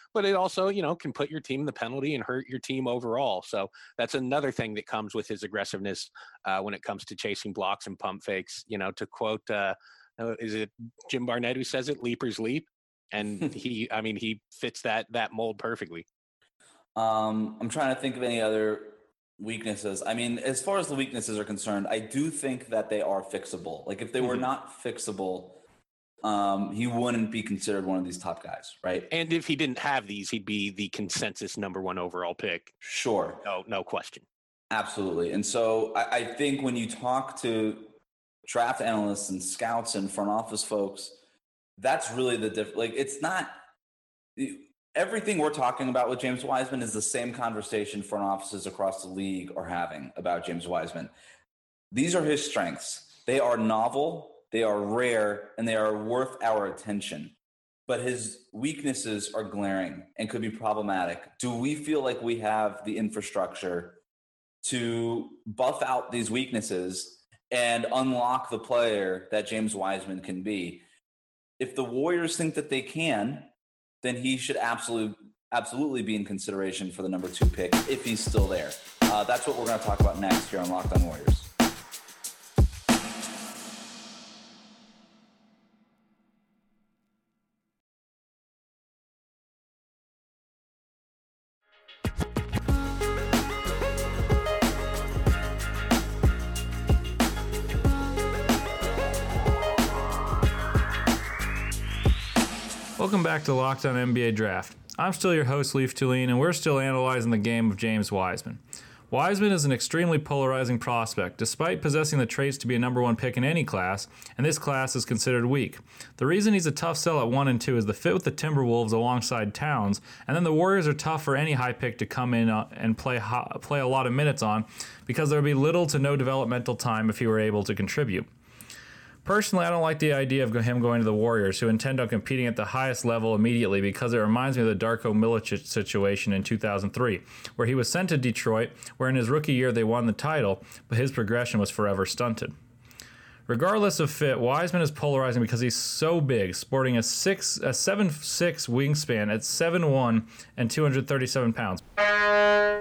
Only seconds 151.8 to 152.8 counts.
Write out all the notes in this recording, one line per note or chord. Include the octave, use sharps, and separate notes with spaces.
G#3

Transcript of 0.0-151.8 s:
but it also, you know, can put your team in the penalty and hurt your team overall. So that's another thing that comes with his aggressiveness uh, when it comes to chasing blocks and pump fakes. You know, to quote, uh, uh is it Jim Barnett who says it? Leapers leap, and he, I mean, he fits that that mold perfectly. Um, I'm trying to think of any other weaknesses. I mean, as far as the weaknesses are concerned, I do think that they are fixable. Like if they were mm-hmm. not fixable, um, he wouldn't be considered one of these top guys, right? And if he didn't have these, he'd be the consensus number one overall pick. Sure. No, no question. Absolutely. And so I, I think when you talk to draft analysts and scouts and front office folks, that's really the diff. Like it's not everything we're talking about with James Wiseman is the same conversation front offices across the league are having about James Wiseman. These are his strengths. They are novel, they are rare, and they are worth our attention. But his weaknesses are glaring and could be problematic. Do we feel like we have the infrastructure to buff out these weaknesses and unlock the player that James Wiseman can be. If the Warriors think that they can, then he should absolutely absolutely be in consideration for the number two pick if he's still there. Uh, that's what we're going to talk about next here on Locked On Warriors. Welcome back to Locked On NBA Draft. I'm still your host, Leaf Tulane, and we're still analyzing the game of James Wiseman. Wiseman is an extremely polarizing prospect, despite possessing the traits to be a number one pick in any class, and this class is considered weak. The reason he's a tough sell at 1 and 2 is the fit with the Timberwolves alongside Towns, and then the Warriors are tough for any high pick to come in uh, and play, play a lot of minutes on because there would be little to no developmental time if he were able to contribute. Personally, I don't like the idea of him going to the Warriors, who intend on competing at the highest level immediately because it reminds me of the Darko Milicic situation in 2003, where he was sent to Detroit, where in his rookie year they won the title, but his progression was forever stunted. Regardless of fit, Wiseman is polarizing because he's so big, sporting a six a seven six wingspan at seven one and 237 pounds.